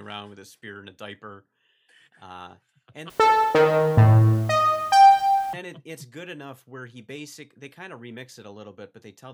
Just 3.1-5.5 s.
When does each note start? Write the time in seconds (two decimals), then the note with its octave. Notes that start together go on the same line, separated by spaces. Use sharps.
3.20 A4
3.55 D#3
3.97 A2
4.49 D#5
4.92 G5